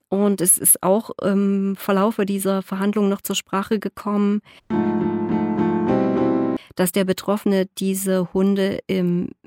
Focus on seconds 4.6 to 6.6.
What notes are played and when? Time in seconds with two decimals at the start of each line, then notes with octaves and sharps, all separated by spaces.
4.70 G#2 F3 A3
5.00 G#2 F3 A3
5.29 G#2 F3 A3
5.58 G#2 F3 A3
5.87 B2 G3 C4 E4
6.16 B2 G3 C4 E4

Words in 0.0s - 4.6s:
Und es ist auch im Verlaufe dieser Verhandlungen noch zur Sprache gekommen,